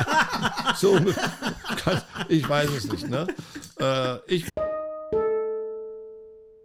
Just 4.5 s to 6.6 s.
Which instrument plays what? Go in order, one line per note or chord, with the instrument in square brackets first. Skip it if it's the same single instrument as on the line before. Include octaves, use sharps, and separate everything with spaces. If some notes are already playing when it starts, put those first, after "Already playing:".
[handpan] D#5
A4